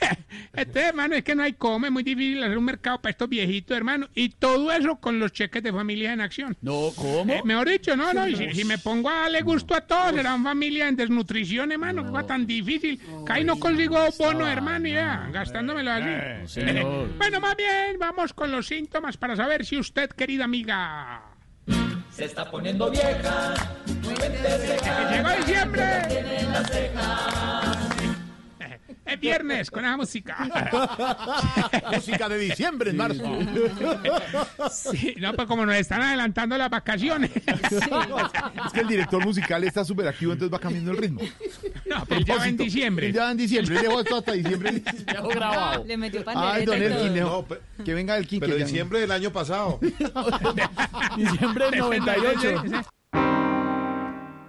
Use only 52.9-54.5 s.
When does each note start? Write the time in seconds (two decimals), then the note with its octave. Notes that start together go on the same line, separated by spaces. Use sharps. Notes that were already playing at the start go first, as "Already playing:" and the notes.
53.13 F#2 D#3 G3 C4